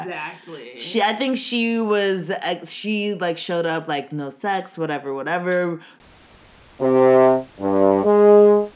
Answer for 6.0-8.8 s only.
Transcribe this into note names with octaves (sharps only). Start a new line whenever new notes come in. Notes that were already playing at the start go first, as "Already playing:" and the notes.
C3
G2
G#3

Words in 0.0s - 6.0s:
Exactly. She, I think she was, ex- she like showed up like no sex, whatever, whatever,